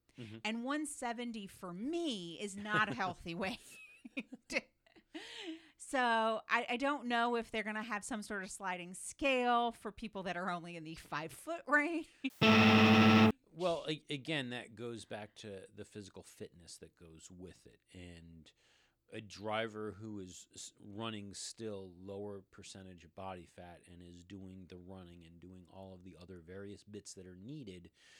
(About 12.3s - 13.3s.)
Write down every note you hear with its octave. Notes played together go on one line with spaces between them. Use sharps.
G#2 A3